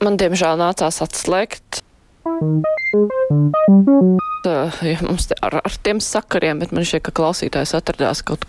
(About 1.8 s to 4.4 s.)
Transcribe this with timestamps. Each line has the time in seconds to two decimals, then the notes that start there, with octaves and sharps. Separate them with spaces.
2.26 E4
2.41 D#3
2.64 D#5
2.77 C7
2.93 G#3
3.10 C5
3.30 D3
3.54 D#5
3.68 G3
3.87 C#4
4.01 F#3
4.19 D#6